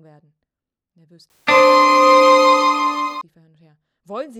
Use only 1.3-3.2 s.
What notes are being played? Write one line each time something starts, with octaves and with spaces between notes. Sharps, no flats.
C4 D4 B4 C5 C6 D#6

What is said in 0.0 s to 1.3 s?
werden. Nervös